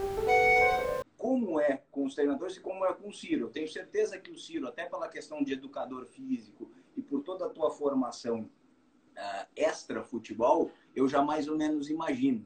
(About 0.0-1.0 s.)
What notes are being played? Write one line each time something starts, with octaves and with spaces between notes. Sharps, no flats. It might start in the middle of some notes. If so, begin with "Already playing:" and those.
Already playing: G4
A4
B4 F#5
B4
C5
B4
C5
D5